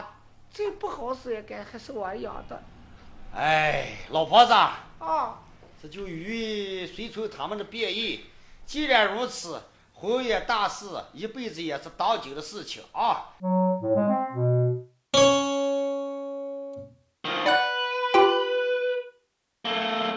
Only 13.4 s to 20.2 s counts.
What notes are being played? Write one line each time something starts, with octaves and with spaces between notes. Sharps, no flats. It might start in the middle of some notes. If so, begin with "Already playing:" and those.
F#3
A2
G#3
C4
B2
C#4 C#5
D#3 F3
B4 D5 F#5 F#6
F4 G4 G5
A3 A#3